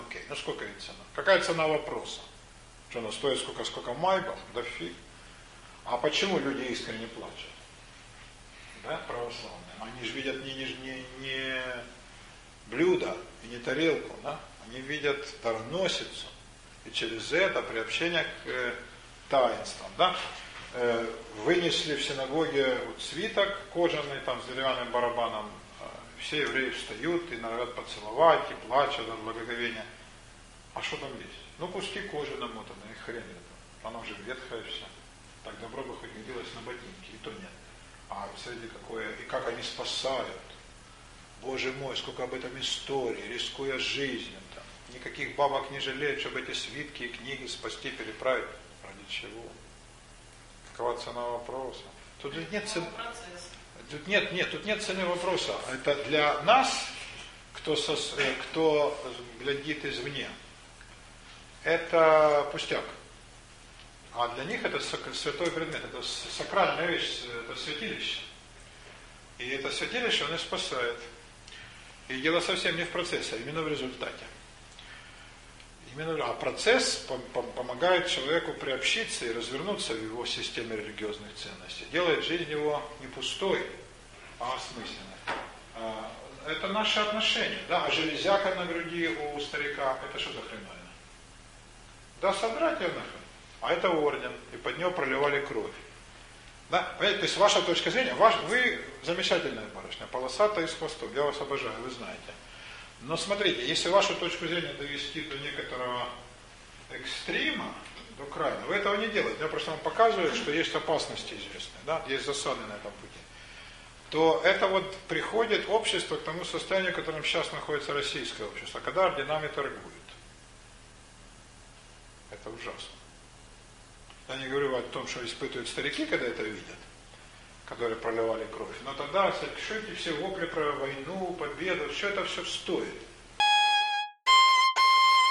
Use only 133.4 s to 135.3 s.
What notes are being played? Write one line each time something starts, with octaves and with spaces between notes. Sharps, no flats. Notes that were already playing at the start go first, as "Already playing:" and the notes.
Already playing: G#5
C6
C6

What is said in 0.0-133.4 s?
окей. Ну сколько это цена? Какая цена вопроса? Что она стоит сколько, сколько майбов? Да фиг. А почему люди искренне плачут? Да, православные. Они же видят не, не, не, блюдо и не тарелку, да? Они видят дароносицу. И через это приобщение к э, таинствам, да? Э, вынесли в синагоге вот свиток кожаный, там, с деревянным барабаном. Э, все евреи встают и норовят поцеловать, и плачут от благоговения. А что там есть? Ну, куски кожи намотаны, и хрен это. Оно же ветхое все. Так добро бы хоть годилось на ботинки, и то нет. А смотрите, какое, и как они спасают. Боже мой, сколько об этом истории, рискуя жизнью. Там. Никаких бабок не жалеют, чтобы эти свитки и книги спасти, переправить. Ради чего? Какова цена вопроса? Тут нет цены. Тут нет, нет, тут нет цены вопроса. Это для нас, кто, сос, э, кто глядит извне. Это пустяк. А для них это святой предмет, это сакральная вещь, это святилище. И это святилище, оно спасает. И дело совсем не в процессе, а именно в результате. Именно, а процесс помогает человеку приобщиться и развернуться в его системе религиозных ценностей. Делает жизнь его не пустой, а осмысленной. А, это наши отношения. Да? А железяка на груди у старика, это что за хреновина? Да содрать ее нахрен. А это орден, и под него проливали кровь. Да? Понимаете, то есть ваша точка зрения, ваш, вы замечательная барышня, полосатая и с хвостом, я вас обожаю, вы знаете. Но смотрите, если вашу точку зрения довести до некоторого экстрима, до крайнего, вы этого не делаете. Я просто вам показываю, что есть опасности известные, да, есть засады на этом пути. То это вот приходит общество к тому состоянию, в котором сейчас находится российское общество, когда орденами торгуют. Это ужасно. Я не говорю о том, что испытывают старики, когда это видят, которые проливали кровь. Но тогда, эти все вопли про войну, победу, все это все стоит.